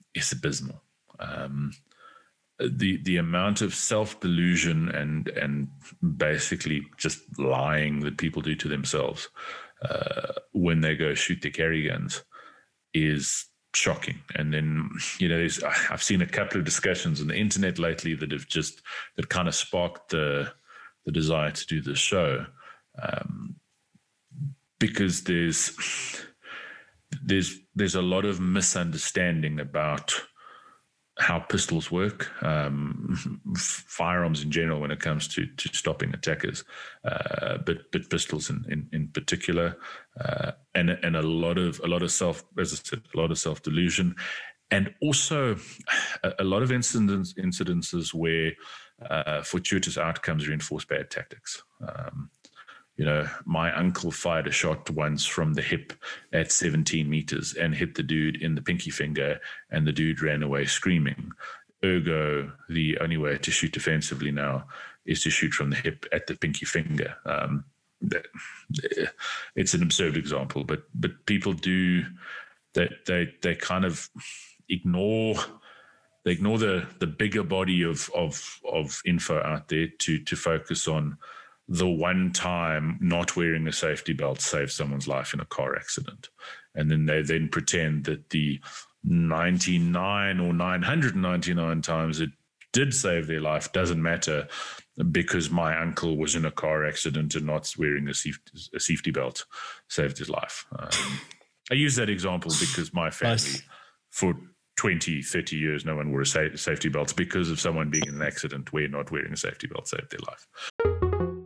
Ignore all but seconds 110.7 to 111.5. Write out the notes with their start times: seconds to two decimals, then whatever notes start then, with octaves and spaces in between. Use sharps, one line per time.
110.80 A#4
110.85 F2 G#4
111.02 F2 F#4
111.13 G#4
111.20 F3 F#4